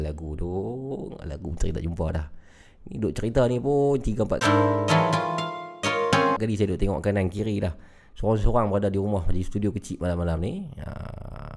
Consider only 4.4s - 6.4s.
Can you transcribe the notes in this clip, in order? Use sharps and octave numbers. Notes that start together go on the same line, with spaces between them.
G#2 D4 E4 A4 A#4 C5
E3 F#3 F4 A4 C#5 D#5
E3 F4
F5
F4 A#4 C#5 D#5
C4 C#4 F4 G#4 C#5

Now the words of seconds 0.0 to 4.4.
lagu tu. Lagu cerita jumpa dah. Ni duk cerita ni pun 3-4